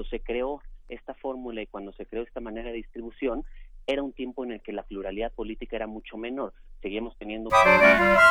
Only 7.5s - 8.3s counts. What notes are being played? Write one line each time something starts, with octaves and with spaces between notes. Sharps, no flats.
C#5 E5 G5 B5 D6 D#6
F#3 D4 F#4 G#4 C5 D5
G3 A3 C#4 F4 F#4 D5
G3 F4
E5 C6 F6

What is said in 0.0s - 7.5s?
se creó esta fórmula y cuando se creó esta manera de distribución, era un tiempo en el que la pluralidad política era mucho menor. Seguíamos teniendo